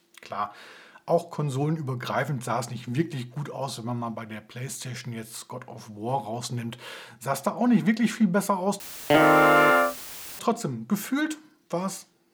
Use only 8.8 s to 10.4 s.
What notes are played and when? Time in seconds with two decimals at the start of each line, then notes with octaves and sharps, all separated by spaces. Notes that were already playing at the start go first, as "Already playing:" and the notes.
9.10 D3
9.14 D#3 C4 F4 A4 D5 F5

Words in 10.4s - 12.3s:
Trotzdem, gefühlt war es